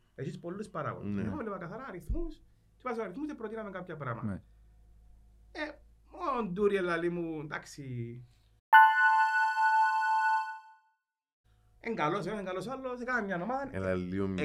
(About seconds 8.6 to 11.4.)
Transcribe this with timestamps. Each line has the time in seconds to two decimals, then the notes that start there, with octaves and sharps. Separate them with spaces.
8.73 A5 C6 F#6